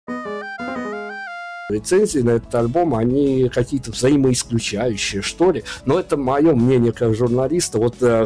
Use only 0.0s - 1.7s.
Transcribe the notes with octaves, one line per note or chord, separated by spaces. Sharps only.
B3 D#5
G#3 D5
G5
B3 F5
C4
B3 D#5
G#3
F5
G5
F5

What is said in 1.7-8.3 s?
рецензии на этот альбом, они какие-то взаимоисключающие, что ли. Но это мое мнение как журналиста. Вот э,